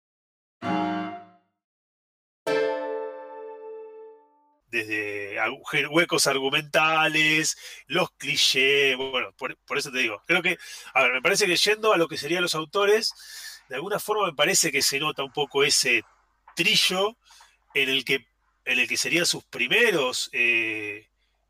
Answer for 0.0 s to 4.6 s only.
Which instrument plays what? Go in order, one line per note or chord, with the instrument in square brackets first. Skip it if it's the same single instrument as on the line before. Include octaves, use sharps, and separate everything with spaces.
[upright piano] G#2 F#3 G#4 [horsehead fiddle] F5
[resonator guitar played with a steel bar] D4 C5 E5 [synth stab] A4 A5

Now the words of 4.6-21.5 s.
desde huecos argumentales, los clichés, bueno, por, eso te digo, creo que, a ver, me parece que yendo a lo que serían los autores, de alguna forma me parece que se nota un poco ese trillo en el que, en el que serían sus primeros eh,